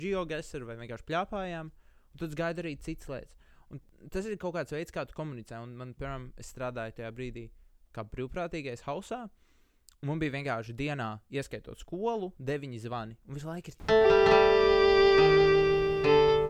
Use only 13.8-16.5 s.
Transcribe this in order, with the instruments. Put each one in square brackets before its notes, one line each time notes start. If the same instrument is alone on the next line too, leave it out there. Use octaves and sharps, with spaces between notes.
[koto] A3
[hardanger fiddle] G4
[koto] G3
A3
G3
D#3
[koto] D3 [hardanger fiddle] A4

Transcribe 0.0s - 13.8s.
geogeseru vai vienkārši plāpājām. Tad es gaidu arī citas lietas. Un tas ir kaut kāds veids, kā tu komunicē. Un man, piemēram, es strādāju tajā brīdī kā brīvprātīgais hausā. Man bija vienkārši dienā, ieskaitot skolu, deviņi zvani. Un visu laiku ir